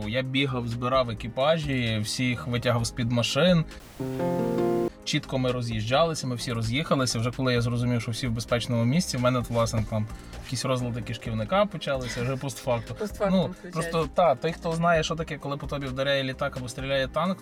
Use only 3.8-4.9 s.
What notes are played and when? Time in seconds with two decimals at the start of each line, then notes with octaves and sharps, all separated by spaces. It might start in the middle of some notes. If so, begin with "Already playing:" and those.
4.00 C3
4.19 F3
4.39 A#3
4.58 F4